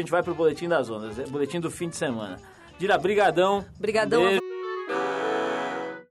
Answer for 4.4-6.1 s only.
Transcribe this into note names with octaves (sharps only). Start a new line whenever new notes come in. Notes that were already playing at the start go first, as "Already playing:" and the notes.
Already playing: F#4
A#4
A4
G#4
E2 C#3 F#3 B3 E4 G4
A4
B4
A#4
B4